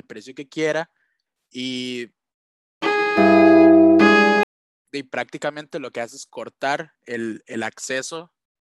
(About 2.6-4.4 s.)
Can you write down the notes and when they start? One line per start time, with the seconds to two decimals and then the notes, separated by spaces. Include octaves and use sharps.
2.83 G#4
3.17 G2 E4
3.99 G#3 D4 G#4